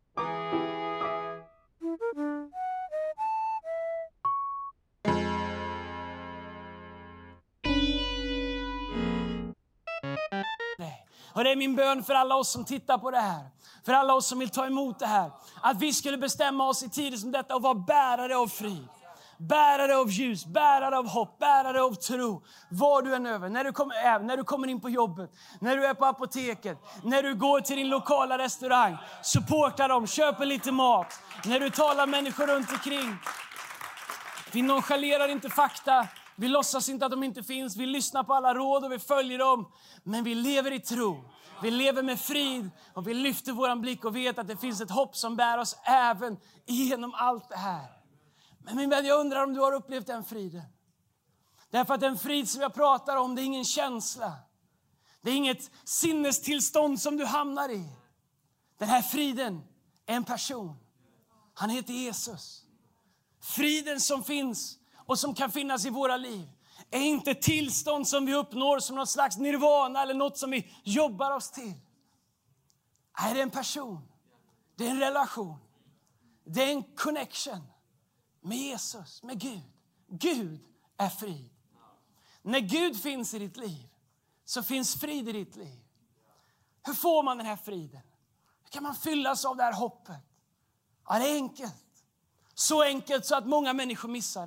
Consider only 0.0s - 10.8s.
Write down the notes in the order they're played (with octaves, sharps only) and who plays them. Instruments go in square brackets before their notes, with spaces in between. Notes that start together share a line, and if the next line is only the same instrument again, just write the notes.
[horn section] E3 G#4 [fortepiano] A#5 D6
[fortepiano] E4 G4
E5 D6 D#6
[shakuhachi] E4
A#4
D4
F#5
D#5
A5
E5
[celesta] C#6
[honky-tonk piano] F2 G#3
[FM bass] F#1 [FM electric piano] C#4 D4 [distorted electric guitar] B4
[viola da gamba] F2 A#3 G#4
[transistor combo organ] E5
C#3
D#5
G3
A5
A#4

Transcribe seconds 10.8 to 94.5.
dig. Och det är min bön för alla oss som tittar på det här för alla oss som vill ta emot det här. Att vi skulle bestämma oss i tider som detta och vara bärare av frid. Bärare av ljus, bärare av hopp, bärare av tro. Var du än över, när du, kommer, äh, när du kommer in på jobbet, när du är på apoteket, när du går till din lokala restaurang. Supporta dem, köp lite mat. När du talar människor runt omkring. Vi nonchalerar inte fakta, vi låtsas inte att de inte finns. Vi lyssnar på alla råd och vi följer dem. Men vi lever i tro. Vi lever med frid och vi lyfter vår blick och vet att det finns ett hopp som bär oss även genom allt det här. Men min vän, jag undrar om du har upplevt den friden. Därför att den frid som jag pratar om, det är ingen känsla. Det är inget sinnestillstånd som du hamnar i. Den här friden är en person. Han heter Jesus. Friden som finns och som kan finnas i våra liv är inte tillstånd som vi uppnår som något slags nirvana eller något som vi jobbar oss till. Nej, det är en person. Det är en relation. Det är en connection med Jesus, med Gud. Gud är frid. När Gud finns i ditt liv så finns frid i ditt liv. Hur får man den här friden? Hur kan man fyllas av det här hoppet? Ja, det är enkelt. Så enkelt så att många människor missar